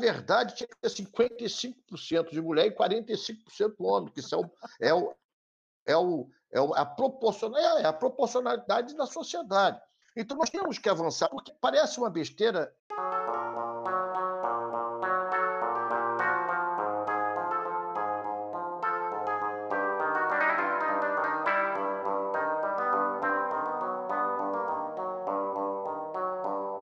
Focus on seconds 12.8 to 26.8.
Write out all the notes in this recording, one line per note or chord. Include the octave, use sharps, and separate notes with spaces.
G#4
F#3
A4
A#2
A#4
A#2
F#3
F#3
A#2
A#2
F#3
F#3 A4
A#2
G4
A#2
F3 F#4
F3
G#2
G#2 G#4
F3
A4
F3
G#2 G#4
G#2
F3
F3 A4
G#2
G#4
G#2
G2 G4
D#3
F#4
G3 D4
D#4
E4
G2 F4
D#4
G2
D4
D#3
D#4
G3 E4
G2
G2
D#3 D#4
G3
B3
G2
G2 C4
D#3
B3
F#3
G2 B3
G2
A#3
D#3
F#3
G2
G2
D#3
F#3
G2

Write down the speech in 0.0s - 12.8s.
verdade, tinha que ter 55% de mulher e 45% homem, que isso é, o, é, o, é, o, é a, proporcionalidade, é a proporcionalidade da sociedade. Então, nós temos que avançar, porque parece uma besteira,